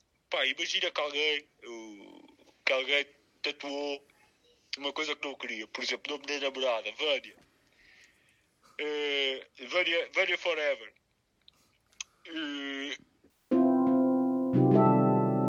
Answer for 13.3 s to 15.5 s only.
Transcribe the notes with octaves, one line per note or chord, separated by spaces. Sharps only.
B3 C4 E4 F4 C5
C4
C3 F#3 B3 D#4 F4 G4
G3 G4 A4 E5
D#3 C4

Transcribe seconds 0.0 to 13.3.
pá, imagina que alguém, que alguém tatuou uma coisa que não queria, por exemplo, o nome da namorada, Vânia. Eh, Vânia, Vânia Forever. Eh,